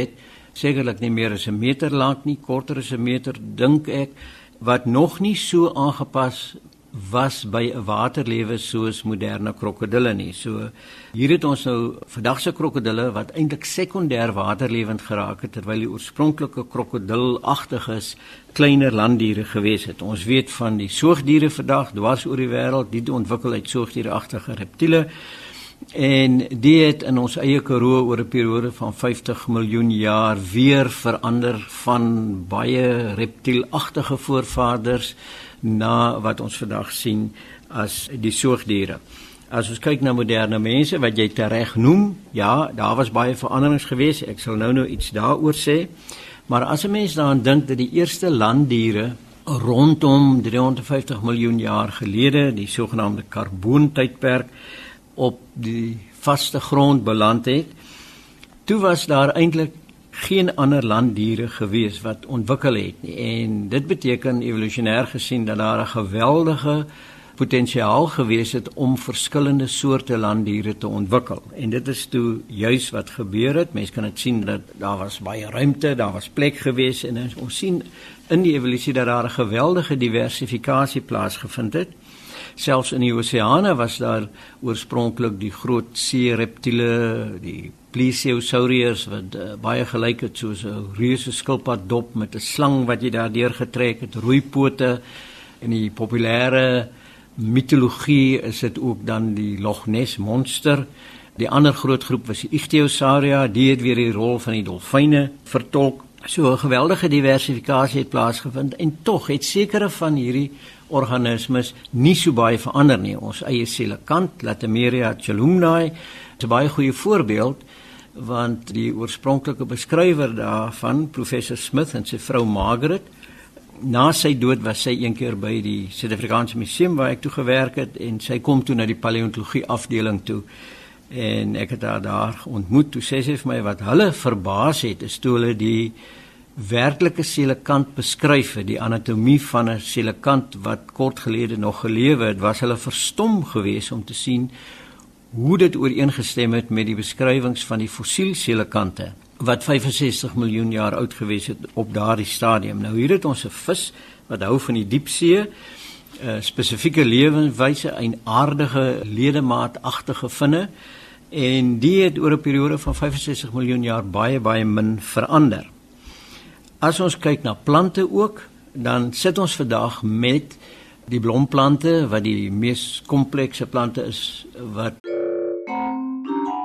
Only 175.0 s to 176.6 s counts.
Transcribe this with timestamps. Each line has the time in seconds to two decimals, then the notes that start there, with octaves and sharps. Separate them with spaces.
175.04 F4 A4 B4 C#5 D5
175.67 A3 C4 C5 F#5 A#5 B5
175.86 C4
176.25 C#4 D4 E4 G4 A#5
176.45 F5 F#5 G#5 B5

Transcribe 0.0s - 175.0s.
het, sekerlik nie meer as 'n meter lank nie, korter as 'n meter dink ek, wat nog nie so aangepas was by 'n waterlewe soos moderne krokodille nie. So hier het ons nou vandag se krokodille wat eintlik sekondêr waterlewend geraak het terwyl die oorspronklike krokodilagtiges kleiner landdiere gewees het. Ons weet van die soogdiere vandag dwars oor die wêreld, die ontwikkel uit soogdiereagtige reptiele en dit het in ons eie Karoo oor 'n periode van 50 miljoen jaar weer verander van baie reptielagtige voorvaders na wat ons vandag sien as die soogdiere. As ons kyk na moderne mense wat jy tereg noem, ja, daar was baie veranderings geweest. Ek sal nou nou iets daaroor sê. Maar as 'n mens daaraan dink dat die eerste landdiere rondom 350 miljoen jaar gelede, die sogenaamde karboontydperk, op die vaste grond beland het, toe was daar eintlik geen ander landdiere gewees wat ontwikkel het nie. En dit beteken evolusionêr gesien dat daar 'n geweldige potensiaal gewees het om verskillende soorte landdiere te ontwikkel. En dit is toe juis wat gebeur het. Mense kan dit sien dat daar was baie ruimte, daar was plek gewees en ons sien in die evolusie dat daar 'n geweldige diversifikasie plaasgevind het. Selfs in die oseane was daar oorspronklik die groot see reptiele, die plesiosauriërs wat uh, baie gelyk het soos 'n reuse skilpad dop met 'n slang wat jy daardeur getrek het, roeipote en die populêre mitologie is dit ook dan die Loch Ness monster. Die ander groot groep was die Ichthyosauria, die het weer die rol van die dolfyne vertolk. So 'n geweldige diversifikasie het plaasgevind en tog het sekere van hierdie organismes nie so baie verander nie. Ons eie selekant, Latimeria chalumnae, is 'n baie goeie voorbeeld want die oorspronklike beskrywer daarvan, professor Smith en sy vrou Margaret, na sy dood was sy een keer by die Suid-Afrikaanse Museum waar ek toe gewerk het en sy kom toe na die paleontologie afdeling toe en ek het haar daar ontmoet toe sê sy vir my wat hulle verbaas het is toe hulle die werklike selekant beskryf het die anatomie van 'n selekant wat kort gelede nog gelewe het was hulle verstom geweest om te sien hoe dit ooreengestem het met die beskrywings van die fossiel selekante wat 65 miljoen jaar oud gewees het op daardie stadium nou hier het ons 'n vis wat hou van die diepsee 'n uh, spesifieke lewenswyse, 'n aardige ledemaatagtige vinne en die het oor 'n periode van 65 miljoen jaar baie baie min verander. As ons kyk na plante ook, dan sit ons vandag met die blomplante wat die mees komplekse plante is wat